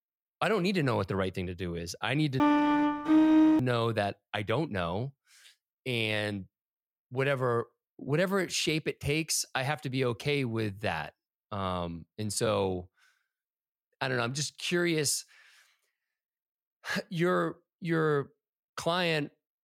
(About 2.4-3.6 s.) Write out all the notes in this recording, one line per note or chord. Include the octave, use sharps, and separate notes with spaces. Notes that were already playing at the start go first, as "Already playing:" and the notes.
Already playing: D4
D#4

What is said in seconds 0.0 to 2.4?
i don't need to know what the right thing to do is i need to